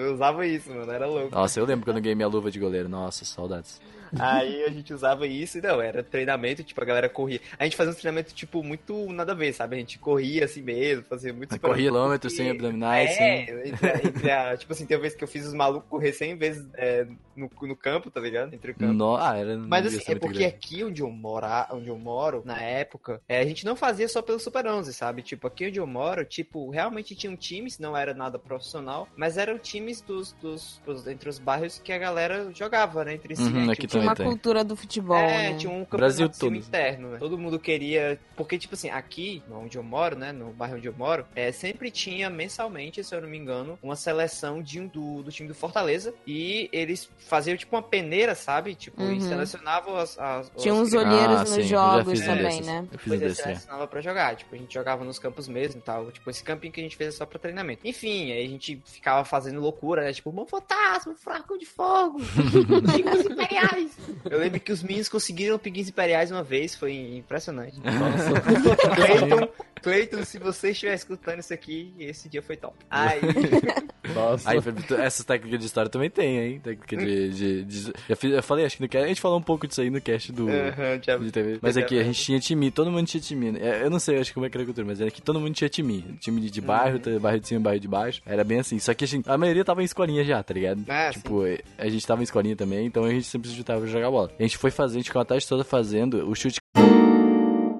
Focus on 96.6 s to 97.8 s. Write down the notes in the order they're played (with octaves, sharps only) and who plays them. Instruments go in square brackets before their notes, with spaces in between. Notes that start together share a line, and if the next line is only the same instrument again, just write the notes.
[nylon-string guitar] G#3 A#3 D4 D#4 F#4 A4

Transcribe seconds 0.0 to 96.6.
Eu usava isso, mano. Era louco. Nossa, eu lembro quando eu ganhei minha luva de goleiro. Nossa, saudades. Aí a gente usava isso e não, era treinamento, tipo, a galera corria. A gente fazia um treinamento, tipo, muito nada a ver, sabe? A gente corria assim mesmo, fazia muito Corria quilômetros sem abdominais, É, sem. entre, entre a, tipo assim, tem uma vez que eu fiz os malucos correr 100 vezes é, no, no campo, tá ligado? Entre o campo. No... Ah, era. Mas assim, ser é porque grande. aqui onde eu, mora, onde eu moro, na época, é, a gente não fazia só pelo Super 11, sabe? Tipo, aqui onde eu moro, tipo, realmente tinham times, não era nada profissional, mas eram times dos, dos, dos- entre os bairros que a galera jogava, né? Entre si, Uhum, né? aqui Tipo, Tinha uma tem. cultura do futebol, é, né? tinha um Brasil campeonato todo. interno, né? Todo mundo queria. Porque, tipo assim, aqui, onde eu moro, né? No bairro onde eu moro, é, sempre tinha mensalmente, se eu não me engano, uma seleção de um, do, do time do Fortaleza. E eles faziam, tipo, uma peneira, sabe? Tipo, Uhum. e selecionavam as. as Tinha as uns olheiros Ah, nos sim, jogos também, desses. né? Eu fiz Depois eles desse, é. selecionava pra jogar. Tipo, a gente jogava nos campos mesmo e tal. Tipo, esse campinho que a gente fez é só pra treinamento. Enfim, aí a gente ficava fazendo loucura, né? Tipo, mão fantasma, furacão de fogo, imperiais. Eu lembro que os meninos conseguiram pingos imperiais uma vez, foi impressionante. Cleiton, Cleiton, se você estiver escutando isso aqui, esse dia foi top. Aí, Nossa. Aí, Felipe, essas técnicas de história também tem, hein? Técnica de. de, de- eu, fiz- eu falei, acho que no cast. A gente falou um pouco disso aí no cast do. já- De TV. Mas aqui, a gente tinha time, todo mundo tinha time. né? É, Eu não sei, acho que como é que era a cultura, mas era que todo mundo tinha time. Time de, de bairro, Uhum. bairro de cima, bairro de baixo. Era bem assim. Só que a, gente, a maioria tava em escolinha já, tá ligado? Ah, tipo, a gente tava em escolinha também, então a gente sempre se juntava pra jogar bola. A gente foi fazer, a gente ficou a tarde toda fazendo o chute.